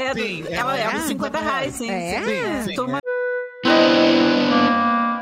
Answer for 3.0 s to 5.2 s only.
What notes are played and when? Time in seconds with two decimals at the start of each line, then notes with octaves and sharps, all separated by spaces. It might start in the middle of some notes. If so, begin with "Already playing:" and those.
3.06 B4
3.65 B3 C4 D4 E4 B4 D#5
4.49 A#3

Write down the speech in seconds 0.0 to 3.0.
É, do- Sim, ela ela é é uns 50 reais, sim. É? sim. Sim, Toma